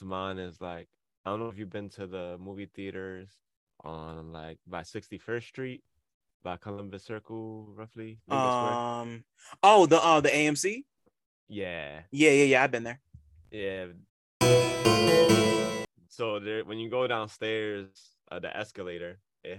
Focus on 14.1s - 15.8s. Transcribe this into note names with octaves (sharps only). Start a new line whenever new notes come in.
B2 E4
A2 F4
E3
A2 E4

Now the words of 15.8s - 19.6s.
So there, when you go downstairs, uh, the escalator, it